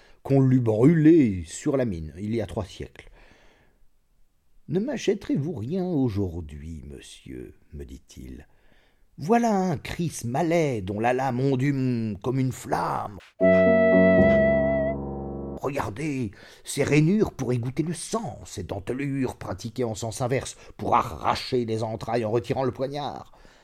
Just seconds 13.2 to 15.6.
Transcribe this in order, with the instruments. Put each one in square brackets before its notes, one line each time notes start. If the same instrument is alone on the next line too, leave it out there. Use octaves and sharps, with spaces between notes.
[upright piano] F#2 [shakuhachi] E5
[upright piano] A#3
F#2
C#2